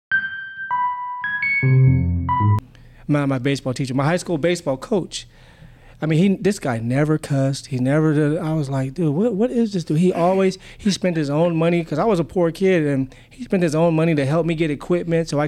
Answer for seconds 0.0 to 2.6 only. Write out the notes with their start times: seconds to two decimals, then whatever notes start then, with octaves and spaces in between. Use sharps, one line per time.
0.12 G6
0.71 B5
1.24 G#6
1.42 C#7
1.63 C3
1.87 F2
2.29 B5
2.40 G#2